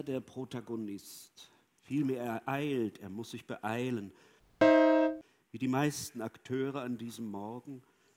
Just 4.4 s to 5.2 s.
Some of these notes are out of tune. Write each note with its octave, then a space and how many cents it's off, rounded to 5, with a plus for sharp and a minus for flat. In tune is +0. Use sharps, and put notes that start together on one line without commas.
D#4 +15 C5 +20 E5 +0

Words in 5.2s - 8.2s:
wie die meisten Akteure an diesem Morgen,